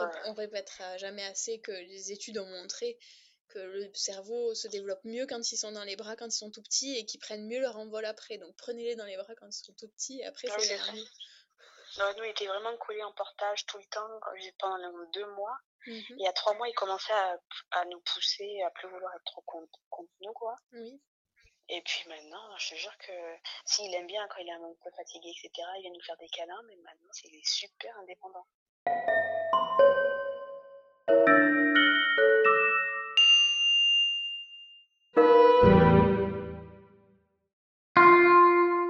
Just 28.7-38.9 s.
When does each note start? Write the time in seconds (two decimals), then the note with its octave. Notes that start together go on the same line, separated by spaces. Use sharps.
28.87 F5
29.08 E5
29.53 C6
29.79 C#5
31.08 E4 A#4 C#5 E5
31.27 D4 E6 G6 A6 A#6 D7
31.75 F6 F#6 A#6 C#7 F#7 G7
32.18 A4 C#5 F#6
32.45 D6 E6 A#6 E7
33.17 F7
35.17 D#4 A#4 B4 F5
35.63 E2 A2 G3
37.97 F4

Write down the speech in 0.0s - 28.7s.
on, répétera jamais assez que les études ont montré que le cerveau se développe mieux quand ils sont dans les bras, quand ils sont tout petits, et qu'ils prennent mieux leur envol après. Donc prenez-les dans les bras quand ils sont tout petits, et après c'est non, nous, il était vraiment collé en portage tout le temps pendant deux mois. Mhm. Et à trois mois, il commençait à, à, nous pousser, à plus vouloir être trop contre, nous, quoi. Oui. Et puis maintenant, je te jure que s'il aime bien quand il est un peu fatigué, etc., il vient nous faire des câlins, mais maintenant, c'est super indépendant.